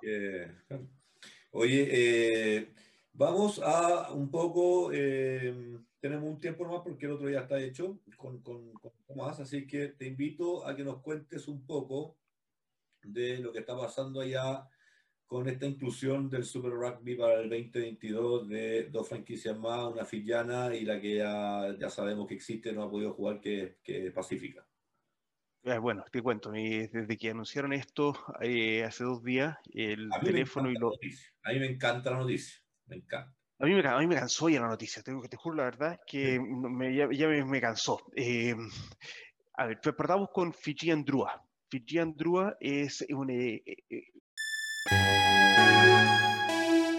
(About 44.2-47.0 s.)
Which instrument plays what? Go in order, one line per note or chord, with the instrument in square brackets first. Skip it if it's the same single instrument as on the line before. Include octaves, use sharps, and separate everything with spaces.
[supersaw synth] A6
[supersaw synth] G2 B6 [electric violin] G#5
[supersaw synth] A2 F#4
G#6
E4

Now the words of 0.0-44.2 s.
que. Oye, eh, vamos a un poco. Eh, tenemos un tiempo más porque el otro ya está hecho con, con, con Tomás, así que te invito a que nos cuentes un poco de lo que está pasando allá con esta inclusión del Super Rugby para el 2022 de dos franquicias más, una fillana y la que ya, ya sabemos que existe, no ha podido jugar, que, que Pacífica. Eh, bueno, te cuento, desde que anunciaron esto eh, hace dos días, el teléfono y lo... A mí me encanta la noticia, me encanta. A mí, me, a mí me cansó ya la noticia, tengo que te juro la verdad que me, ya, ya me, me, cansó. Eh, a ver, partamos con Fiji Andrua. Fiji Andrua es un, eh, eh,